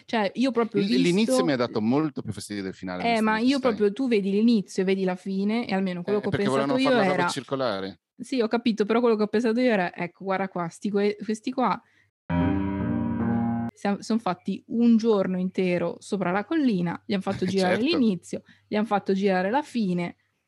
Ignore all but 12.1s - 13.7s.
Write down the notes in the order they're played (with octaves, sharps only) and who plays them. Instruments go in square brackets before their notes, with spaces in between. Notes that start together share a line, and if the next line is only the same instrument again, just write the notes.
[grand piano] F2
[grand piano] G2 [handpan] A#2 F3 A#3
[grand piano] G2 [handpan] A#2 F3 A#3
[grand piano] A#2 [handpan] G3 A#3 F4 A#4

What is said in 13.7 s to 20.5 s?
sono fatti un giorno intero sopra la collina, gli hanno fatto girare certo. l'inizio, gli hanno fatto girare la fine.